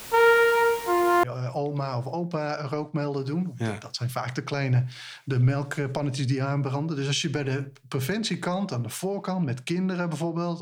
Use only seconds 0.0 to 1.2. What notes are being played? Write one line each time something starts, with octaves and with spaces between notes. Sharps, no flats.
A#4
F4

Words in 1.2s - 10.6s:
eh, oma of opa een rookmelder doen. Ja. Dat zijn vaak de kleine, de melkpannetjes die aanbranden. Dus als je bij de preventiekant, aan de voorkant, met kinderen bijvoorbeeld...